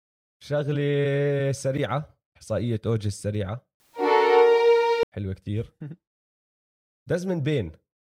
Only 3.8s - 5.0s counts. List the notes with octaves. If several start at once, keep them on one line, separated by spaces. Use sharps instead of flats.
D4 F#4 A4 A#4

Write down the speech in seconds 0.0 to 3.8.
شغلة سريعة. إحصائية أوجي السريعة.